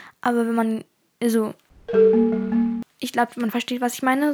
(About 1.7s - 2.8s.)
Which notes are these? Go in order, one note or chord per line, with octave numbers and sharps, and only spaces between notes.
A#4
G3 G4 A4
A#3
G3
A#3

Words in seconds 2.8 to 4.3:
ich glaube, man versteht, was ich meine.